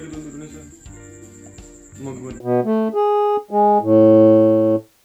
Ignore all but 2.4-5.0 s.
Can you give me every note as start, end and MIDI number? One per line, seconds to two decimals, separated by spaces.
2.41 2.60 47
2.65 2.88 57
2.94 3.37 68
3.51 3.78 56
3.81 4.75 45